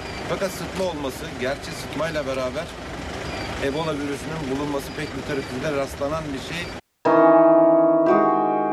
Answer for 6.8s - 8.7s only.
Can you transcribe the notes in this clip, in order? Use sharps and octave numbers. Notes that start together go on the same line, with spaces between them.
D#3 E3 C#4
G#3 F#4 G4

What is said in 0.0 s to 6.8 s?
Fakat sıtma olması gerçi sıtmayla beraber Ebola virüsünün bulunması pek literatürde rastlanan bir şey